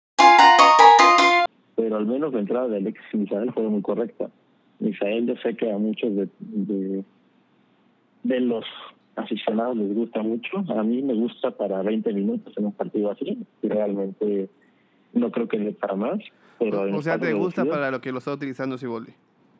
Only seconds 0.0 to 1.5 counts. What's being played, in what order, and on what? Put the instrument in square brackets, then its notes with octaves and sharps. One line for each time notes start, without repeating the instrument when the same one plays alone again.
[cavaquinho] F4 F5 G#5
F4 F#5 A#5
D#5 A#5 C#6
A#4 G#5 B5
F4 D#5
F4 F5